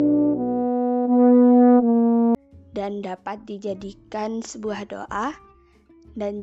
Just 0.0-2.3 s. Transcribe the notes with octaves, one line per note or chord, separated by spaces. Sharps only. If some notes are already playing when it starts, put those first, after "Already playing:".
Already playing: B1 B2 D4
B3
B3
A#3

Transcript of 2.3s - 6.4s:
Dan dapat dijadikan sebuah doa. Dan